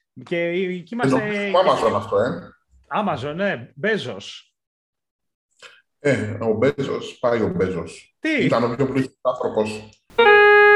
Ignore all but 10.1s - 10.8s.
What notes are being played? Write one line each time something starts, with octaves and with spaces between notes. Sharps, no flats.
A#4
G#4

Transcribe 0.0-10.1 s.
Και εκεί είμαστε. Amazon αυτό, ε. Amazon, ναι. Μπέζος. Ε, ο Μπέζος, πάει ο Μπέζος. Τι; Ήταν ο πιο πλούσιος άνθρωπος